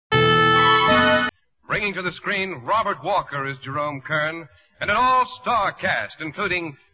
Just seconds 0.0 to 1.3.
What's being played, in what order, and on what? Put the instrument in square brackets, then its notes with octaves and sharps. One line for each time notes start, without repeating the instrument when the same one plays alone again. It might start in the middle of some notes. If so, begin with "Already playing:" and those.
[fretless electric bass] E1 B2 E3 [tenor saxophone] A4
[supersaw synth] B5 C#6
[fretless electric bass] F#1 B3 [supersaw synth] D#5 F#6